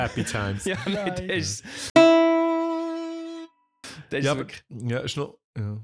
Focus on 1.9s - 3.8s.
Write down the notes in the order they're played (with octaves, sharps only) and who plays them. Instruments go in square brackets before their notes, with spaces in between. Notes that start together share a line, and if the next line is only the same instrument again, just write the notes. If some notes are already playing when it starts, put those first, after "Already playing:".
[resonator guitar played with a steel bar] E4